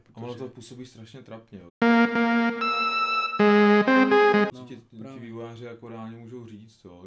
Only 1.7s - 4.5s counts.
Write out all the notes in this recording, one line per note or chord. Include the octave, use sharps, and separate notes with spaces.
A#3
A#3
E6
G#3
C4
G#4
G#3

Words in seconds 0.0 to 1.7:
Protože... Ono to působí strašně trapně, jo.